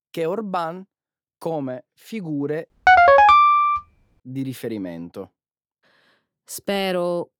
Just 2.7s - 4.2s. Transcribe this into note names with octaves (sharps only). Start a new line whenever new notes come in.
F#5
F5
C#5
G#5
D6